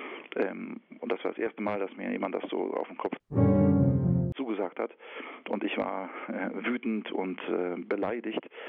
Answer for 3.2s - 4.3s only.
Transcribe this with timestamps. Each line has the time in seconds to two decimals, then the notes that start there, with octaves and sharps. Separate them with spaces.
3.32 F#2 A#2 D3 D#3 G3 C#4
3.74 D#2 C3 F3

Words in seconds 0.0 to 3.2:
Ähm, und das war das erste Mal, dass mir jemand das so auf den Kopf